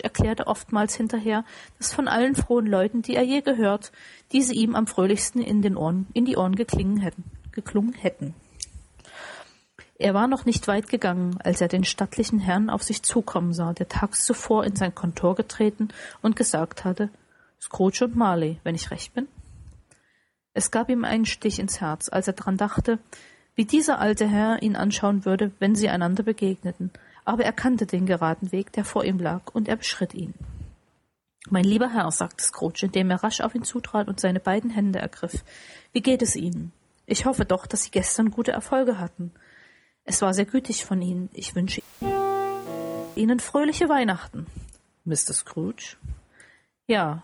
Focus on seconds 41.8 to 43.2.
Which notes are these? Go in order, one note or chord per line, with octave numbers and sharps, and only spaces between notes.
A#2 A#3 G4
E3 C#4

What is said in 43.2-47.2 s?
Ihnen fröhliche Weihnachten. Mr. Scrooge? Ja,